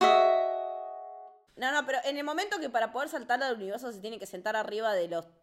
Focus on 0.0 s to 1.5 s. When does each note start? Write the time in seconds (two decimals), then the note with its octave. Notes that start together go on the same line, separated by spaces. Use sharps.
0.01 F#4 G#4 D#5 E5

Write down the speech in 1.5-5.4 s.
No, no, pero en el momento que para poder saltar al universo se tiene que sentar arriba de los,